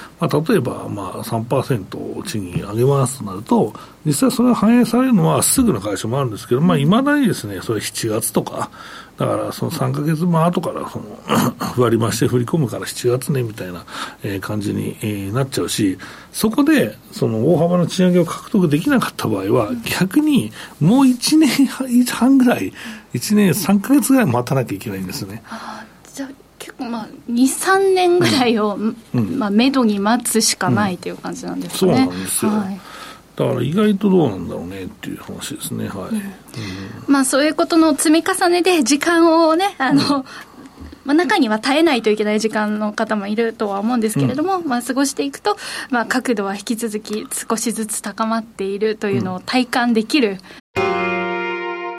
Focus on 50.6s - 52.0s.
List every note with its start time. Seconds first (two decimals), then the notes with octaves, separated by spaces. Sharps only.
50.76 F#3 F4 G4 A#4